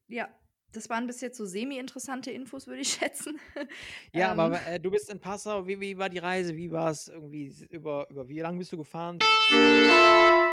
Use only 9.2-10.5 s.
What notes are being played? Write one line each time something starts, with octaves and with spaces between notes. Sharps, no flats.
A4
A#3 D4 G4
F4 E5 B5